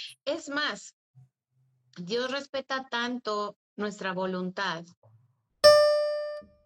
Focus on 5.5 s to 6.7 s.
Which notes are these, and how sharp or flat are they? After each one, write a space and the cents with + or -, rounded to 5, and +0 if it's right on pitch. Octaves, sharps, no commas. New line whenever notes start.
D5 +25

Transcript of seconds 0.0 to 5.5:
es más, Dios respeta tanto nuestra voluntad